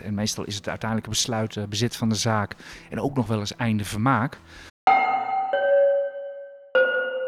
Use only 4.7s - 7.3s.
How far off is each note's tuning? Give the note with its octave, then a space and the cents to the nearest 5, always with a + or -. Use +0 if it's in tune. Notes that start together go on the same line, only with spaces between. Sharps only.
G5 -25
C#5 +15
C5 -20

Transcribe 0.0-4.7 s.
En meestal is het uiteindelijke besluit bezit van de zaak en ook nog wel eens einde vermaak.